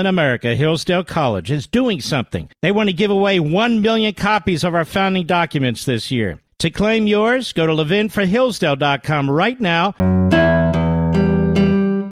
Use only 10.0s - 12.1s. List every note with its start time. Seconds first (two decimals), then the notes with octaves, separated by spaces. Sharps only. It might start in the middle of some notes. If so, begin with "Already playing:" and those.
Already playing: F#2
10.31 E2 E4
10.74 E2
11.15 G3
11.56 G3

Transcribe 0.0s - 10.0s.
America, Hillsdale College, is doing something. They want to give away one million copies of our founding documents this year. To claim yours, go to levinforhillsdale.com right now.